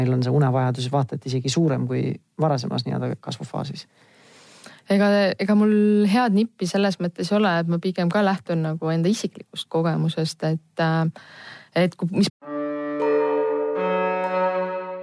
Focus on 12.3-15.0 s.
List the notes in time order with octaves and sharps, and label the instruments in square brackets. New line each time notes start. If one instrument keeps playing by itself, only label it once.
[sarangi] D3
[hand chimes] A4 C5 A#5
[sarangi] F#3
[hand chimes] C#5 A#5